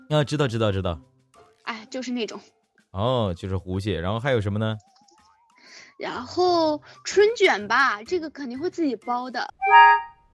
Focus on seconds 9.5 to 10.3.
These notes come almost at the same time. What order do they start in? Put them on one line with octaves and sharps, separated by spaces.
G5 G#4 A#5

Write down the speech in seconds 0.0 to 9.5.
啊，知道，知道，知道。哎，就是那种。哦，就是湖蟹，然后还有什么呢？然后春卷吧，这个肯定会自己包的。